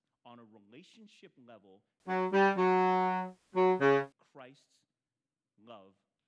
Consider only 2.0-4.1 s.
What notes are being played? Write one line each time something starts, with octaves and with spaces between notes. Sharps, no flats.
F#3
G3
F#3
F#3
C#3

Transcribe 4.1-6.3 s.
Christ's love